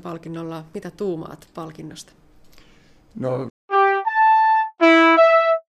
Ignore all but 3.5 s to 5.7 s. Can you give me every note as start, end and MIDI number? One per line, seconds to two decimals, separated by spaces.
3.71 3.98 67
4.06 4.63 81
4.80 5.13 64
5.17 5.51 76